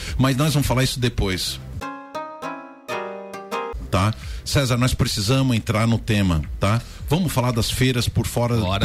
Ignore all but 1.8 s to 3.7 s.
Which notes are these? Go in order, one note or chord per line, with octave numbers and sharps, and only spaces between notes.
C#4 C5
D#4
C4 C#4 E4
G3 F#4 G#4 A#4 D5 D#5
G4
A#3 C4 G4 G#4 A#4 C5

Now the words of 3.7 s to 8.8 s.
tá? César, nós precisamos entrar no tema, tá? Vamos falar das feiras por fora, Bora.